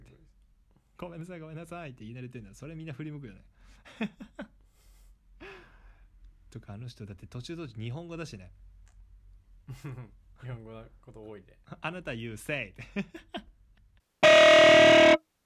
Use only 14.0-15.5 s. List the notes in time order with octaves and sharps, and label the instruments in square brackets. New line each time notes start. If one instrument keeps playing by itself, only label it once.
[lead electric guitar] E4 D#5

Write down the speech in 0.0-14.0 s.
すごい「ごめんなさいごめんなさい」って言い慣れてんだよ。それみんな振り向くよね。とかあの人だって途中途中日本語だしね。日本語のこと多いで「あなた言う say」って。